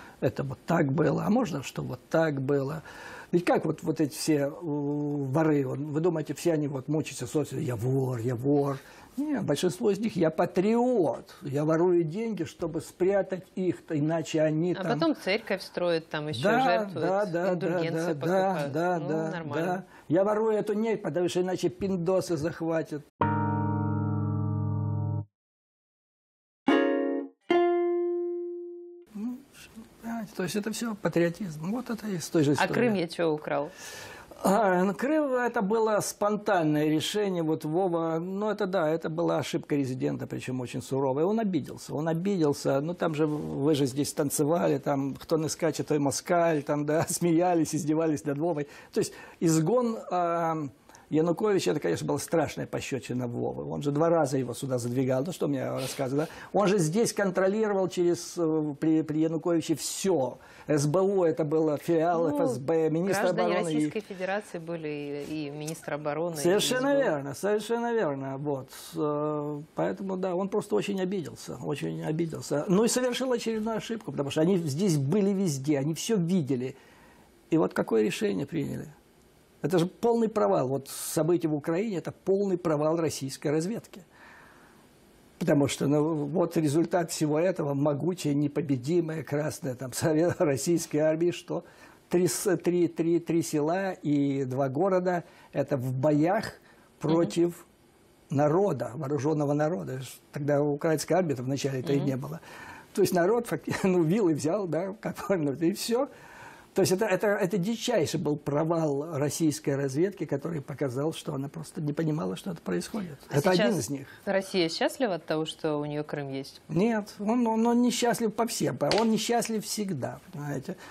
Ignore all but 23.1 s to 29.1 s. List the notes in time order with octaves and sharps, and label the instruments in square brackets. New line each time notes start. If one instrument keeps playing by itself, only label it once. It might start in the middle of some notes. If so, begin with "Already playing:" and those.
[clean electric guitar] G#2 D3 A#4
[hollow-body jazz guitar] C#4 D#4 F4 G#4 A#4 C#5
F4 F5